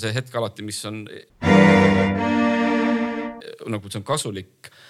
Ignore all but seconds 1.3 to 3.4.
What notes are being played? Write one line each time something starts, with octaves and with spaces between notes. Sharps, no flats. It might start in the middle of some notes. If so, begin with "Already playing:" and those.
E2 G2 A#4 B4 F5
A#3 D4